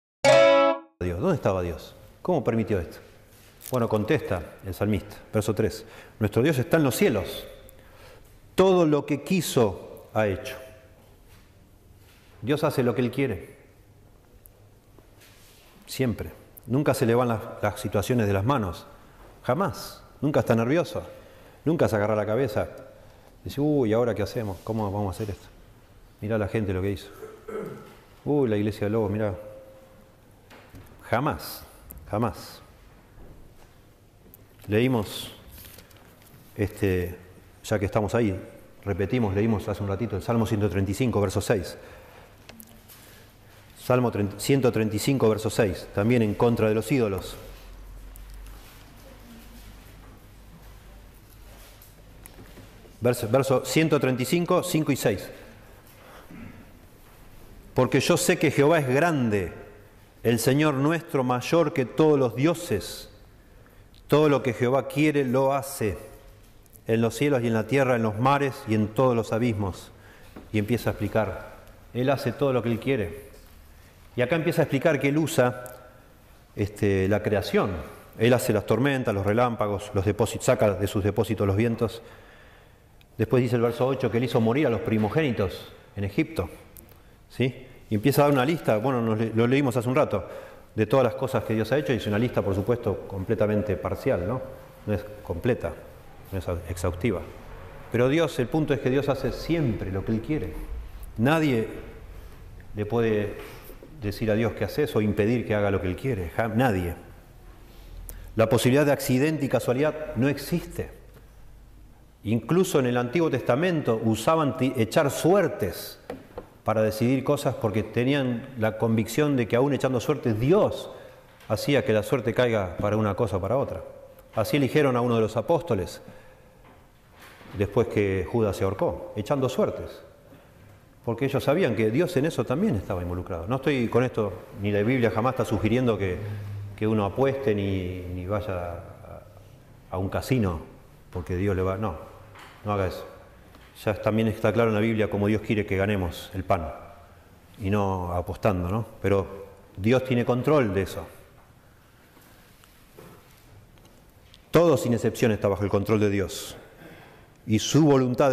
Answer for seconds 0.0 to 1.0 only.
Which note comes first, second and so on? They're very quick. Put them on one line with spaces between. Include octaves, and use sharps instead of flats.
C#4 D#4 E4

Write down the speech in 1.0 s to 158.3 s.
Dios? ¿Dónde estaba Dios? ¿Cómo permitió esto? Bueno, contesta el salmista, verso 3. Nuestro Dios está en los cielos. Todo lo que quiso ha hecho. Dios hace lo que Él quiere. Siempre. Nunca se le van las, situaciones de las manos. Jamás. Nunca está nervioso. Nunca se agarra la cabeza. Dice, uy, ¿ahora qué hacemos? ¿Cómo vamos a hacer esto? Mirá la gente lo que hizo. Uy, la iglesia de Lobos, mirá. Jamás, jamás. Leímos, este, ya que estamos ahí, repetimos, leímos hace un ratito el Salmo 135, verso 6. Salmo 135, verso 6, también en contra de los ídolos. Verso, 135, 5 y 6. Porque yo sé que Jehová es grande, el Señor nuestro mayor que todos los dioses. Todo lo que Jehová quiere lo hace, en los cielos y en la tierra, en los mares y en todos los abismos. Y empieza a explicar, Él hace todo lo que Él quiere. Y acá empieza a explicar que Él usa este, la creación. Él hace las tormentas, los relámpagos, los depósitos, saca de sus depósitos los vientos Después dice el verso 8 que él hizo morir a los primogénitos en Egipto. ¿sí? Y empieza a dar una lista, bueno, lo leímos hace un rato, de todas las cosas que Dios ha hecho. Y es una lista, por supuesto, completamente parcial, ¿no? No es completa, no es exhaustiva. Pero Dios, el punto es que Dios hace siempre lo que Él quiere. Nadie le puede decir a Dios que hace eso o impedir que haga lo que Él quiere. Nadie. La posibilidad de accidente y casualidad no existe. Incluso en el Antiguo Testamento usaban echar suertes para decidir cosas porque tenían la convicción de que aún echando suertes Dios hacía que la suerte caiga para una cosa o para otra. Así eligieron a uno de los apóstoles después que Judas se ahorcó, echando suertes. Porque ellos sabían que Dios en eso también estaba involucrado. No estoy con esto, ni la Biblia jamás está sugiriendo que, uno apueste ni, vaya a, a, un casino, porque Dios le va. No, no haga eso. Ya también está claro en la Biblia cómo Dios quiere que ganemos el pan y no apostando, ¿no? Pero Dios tiene control de eso. Todo sin excepción está bajo el control de Dios. Y su voluntad